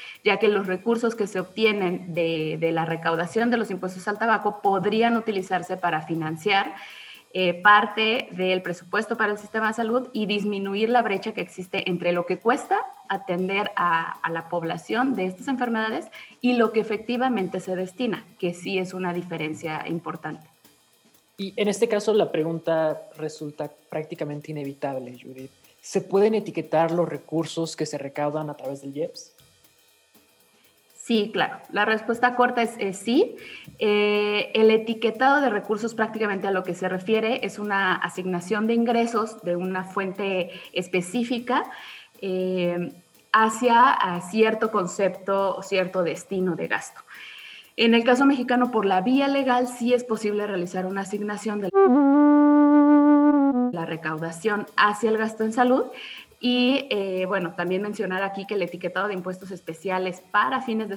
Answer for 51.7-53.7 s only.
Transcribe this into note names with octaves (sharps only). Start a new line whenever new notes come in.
G4
B3
D4
C#4
D4
D4
C#4
B3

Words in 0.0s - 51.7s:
ya que los recursos que se obtienen de, de la recaudación de los impuestos al tabaco podrían utilizarse para financiar eh, parte del presupuesto para el sistema de salud y disminuir la brecha que existe entre lo que cuesta atender a, la población de estas enfermedades y lo que efectivamente se destina, que sí es una diferencia importante. Y en este caso la pregunta resulta prácticamente inevitable, Judith. ¿Se pueden etiquetar los recursos que se recaudan a través del IEPS? Sí, claro. La respuesta corta es, sí. Eh, el etiquetado de recursos prácticamente a lo que se refiere es una asignación de ingresos de una fuente específica. Eh, hacia cierto concepto o cierto destino de gasto. En el caso mexicano, por la vía legal, sí es posible realizar una asignación de